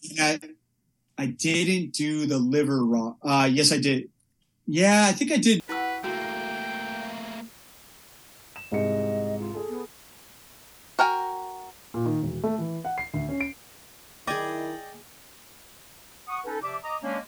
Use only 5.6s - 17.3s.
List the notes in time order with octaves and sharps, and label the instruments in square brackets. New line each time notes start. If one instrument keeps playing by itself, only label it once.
[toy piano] E4 E6 [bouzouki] F#4 G4 F#5 [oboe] B4
[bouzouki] C#3 [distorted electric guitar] A3 A#3 [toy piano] F#4 E6 [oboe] G5
[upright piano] E7
[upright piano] C2 G#2 C#7 [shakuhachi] D#5
[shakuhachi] F4
[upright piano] G#4 A4
[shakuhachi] B3
[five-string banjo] F#4 A#4 G5 G#5
[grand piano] A#2
D#3
E1
A3
E3
F#5
C7
D2
C#4
D7
[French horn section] D#3 E4 [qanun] G#4 G#5 [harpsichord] D5 D#5 G5 [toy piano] D6
[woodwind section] F#5 C#6 D#6
C#4 D#4 A4 B4
C3 F3 D5 E5 D6
D#5 A#5 D6 D#6
G#3 A#3 C#4 D4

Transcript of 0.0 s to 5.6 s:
I, I didn't do the liver raw. Uh, yes, I did. Yeah, I think I did.